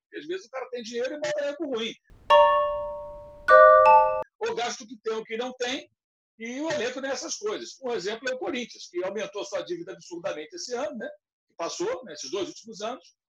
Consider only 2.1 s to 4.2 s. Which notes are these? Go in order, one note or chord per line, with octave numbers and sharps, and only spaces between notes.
D5 A#5 C#6
C5 D#5 D6 F#6
A5